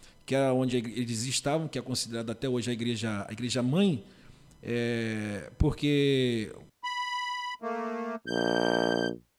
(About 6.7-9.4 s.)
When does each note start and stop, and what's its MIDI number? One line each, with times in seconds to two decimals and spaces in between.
6.84 7.54 83
7.62 8.16 57
7.62 8.16 58
8.27 9.11 34
8.27 9.09 91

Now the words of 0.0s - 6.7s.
que é onde eles estavam, que é considerada até hoje a igreja, a igreja mãe, é, porque